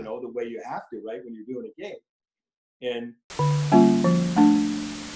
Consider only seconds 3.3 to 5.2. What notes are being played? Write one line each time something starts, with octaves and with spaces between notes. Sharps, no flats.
D3
G3 A#3 C#4 F4
F3
A3 D4